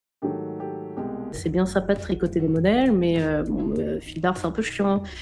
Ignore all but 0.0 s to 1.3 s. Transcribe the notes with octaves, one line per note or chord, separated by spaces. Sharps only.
G#2 D#3 F#3 A3 G4 A4
G4 A4
C2 B2 G#3 G4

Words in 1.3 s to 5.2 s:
c'est bien sympa de tricoter des modèles, mais euh, fil d'art, c'est un peu chiant.